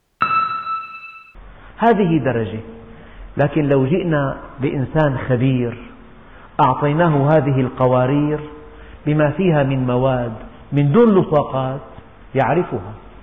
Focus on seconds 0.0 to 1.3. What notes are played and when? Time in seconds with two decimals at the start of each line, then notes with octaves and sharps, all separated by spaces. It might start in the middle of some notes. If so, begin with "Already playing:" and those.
0.22 E6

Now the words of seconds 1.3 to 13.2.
هذه درجة. لكن لو جئنا بإنسان خبير أعطيناه هذه القوارير بما فيها من مواد من دون لصاقات يعرفها.